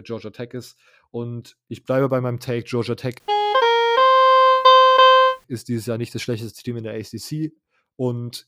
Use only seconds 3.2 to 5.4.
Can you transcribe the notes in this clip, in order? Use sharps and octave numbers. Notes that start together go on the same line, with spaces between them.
G#4
C5
A#4
C5
C5
C5